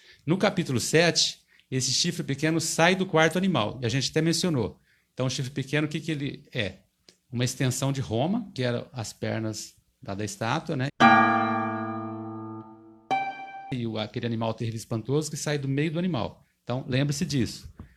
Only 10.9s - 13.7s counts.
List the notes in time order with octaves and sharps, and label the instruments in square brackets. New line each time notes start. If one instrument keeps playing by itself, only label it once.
[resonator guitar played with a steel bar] A2 A#3 G5
G5